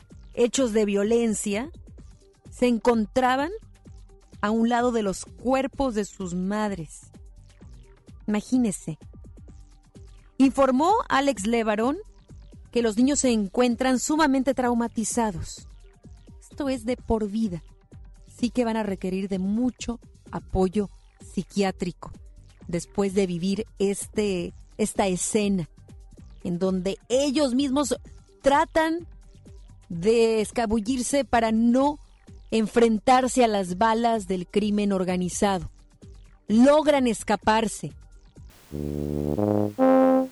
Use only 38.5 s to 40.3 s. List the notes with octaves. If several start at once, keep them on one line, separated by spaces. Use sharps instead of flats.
D2
G#2
C4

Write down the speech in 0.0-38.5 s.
hechos de violencia, se encontraban a un lado de los cuerpos de sus madres. Imagínese. Informó Alex Levarón que los niños se encuentran sumamente traumatizados. Esto es de por vida. Sí que van a requerir de mucho apoyo psiquiátrico después de vivir este, esta escena en donde ellos mismos tratan de escabullirse para no enfrentarse a las balas del crimen organizado. Logran escaparse,